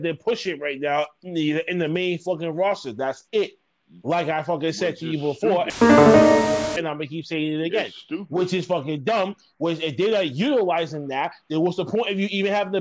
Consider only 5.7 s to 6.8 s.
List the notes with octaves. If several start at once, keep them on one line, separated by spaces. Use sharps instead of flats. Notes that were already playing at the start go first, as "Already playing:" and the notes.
A#3
D4
D3
A3
D#4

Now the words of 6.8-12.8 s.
and I'm gonna keep saying it again. which is fucking dumb. Which if they're not utilizing that, then what's the point of you even having the